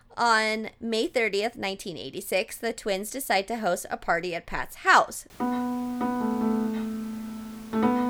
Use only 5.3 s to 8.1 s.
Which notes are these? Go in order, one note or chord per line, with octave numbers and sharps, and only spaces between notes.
B3
B3
A3
A3
A3
B3